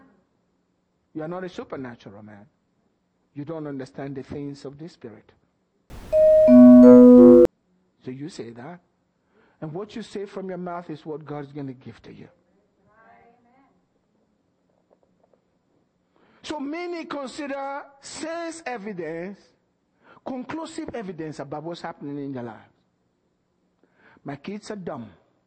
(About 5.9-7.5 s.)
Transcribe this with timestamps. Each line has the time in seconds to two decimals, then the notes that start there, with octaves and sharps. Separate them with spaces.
6.13 D#5
6.48 B3
6.83 B4
7.18 F4